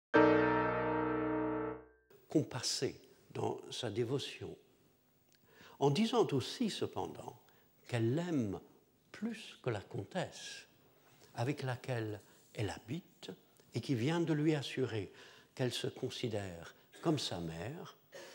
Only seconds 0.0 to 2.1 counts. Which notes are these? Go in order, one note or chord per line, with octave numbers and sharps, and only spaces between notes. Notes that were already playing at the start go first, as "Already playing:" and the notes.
B1 D#4 A4 A#4 D5 G6